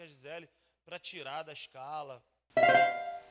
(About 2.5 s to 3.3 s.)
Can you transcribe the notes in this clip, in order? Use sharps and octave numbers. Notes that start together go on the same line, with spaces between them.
E5
F5
C5
F5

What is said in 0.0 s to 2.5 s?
e a Gisele, para tirar da escala.